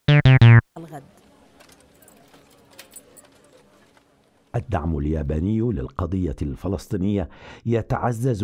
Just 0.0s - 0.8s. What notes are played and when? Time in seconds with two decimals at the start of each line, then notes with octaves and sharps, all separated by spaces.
0.08 D3
0.25 C3
0.41 A#2